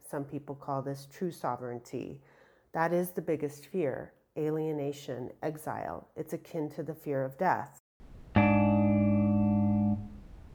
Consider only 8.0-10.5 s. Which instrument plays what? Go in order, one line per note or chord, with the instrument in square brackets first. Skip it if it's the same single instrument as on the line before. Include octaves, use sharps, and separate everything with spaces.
[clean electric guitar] G#2 D4